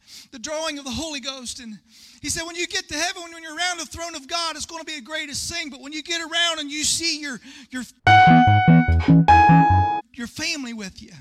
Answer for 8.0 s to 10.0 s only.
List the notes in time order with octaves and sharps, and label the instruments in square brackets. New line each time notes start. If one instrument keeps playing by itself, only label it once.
[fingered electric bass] G#2 [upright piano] F#5
[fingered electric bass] E3 B3
G#2
E3 B3
E2
E3 C#4
[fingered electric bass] E2 [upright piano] G#5
[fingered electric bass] E3 C#4
F#2